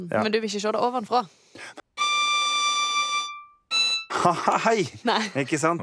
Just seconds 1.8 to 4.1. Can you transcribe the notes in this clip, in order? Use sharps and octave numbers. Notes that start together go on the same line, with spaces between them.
D6
E6